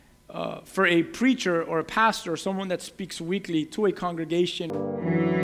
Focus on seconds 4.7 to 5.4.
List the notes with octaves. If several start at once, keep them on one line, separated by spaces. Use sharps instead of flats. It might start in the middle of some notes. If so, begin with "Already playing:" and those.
Already playing: G2 D3 G3 A#3
F#2 D3 E3 F#3